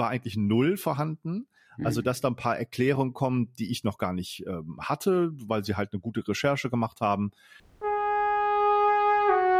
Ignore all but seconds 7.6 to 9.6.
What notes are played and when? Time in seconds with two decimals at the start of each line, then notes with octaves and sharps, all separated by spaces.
7.84 G#4
9.29 F#4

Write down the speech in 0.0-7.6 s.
war eigentlich null vorhanden. Also, dass da ein paar Erklärungen kommen, die ich noch gar nicht ähm, hatte, weil sie halt eine gute Recherche gemacht haben.